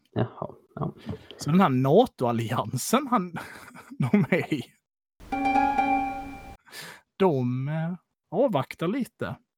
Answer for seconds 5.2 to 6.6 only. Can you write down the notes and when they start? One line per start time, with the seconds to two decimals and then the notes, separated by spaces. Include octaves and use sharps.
5.32 C#4 G5
5.45 G5
5.55 C#4 G#5
5.78 C#4 G5